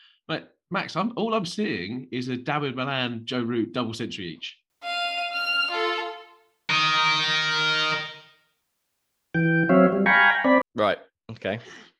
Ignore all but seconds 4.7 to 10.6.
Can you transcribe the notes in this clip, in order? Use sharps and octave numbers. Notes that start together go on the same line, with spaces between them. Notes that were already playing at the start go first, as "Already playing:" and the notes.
F5 D#7
F6
F4 A4
A#4 D#5
E3 G5
F#3 C4 C#5 E5 F5
G3
F5 G5 G#5 A#5 B5 C#6
C4 D5 B5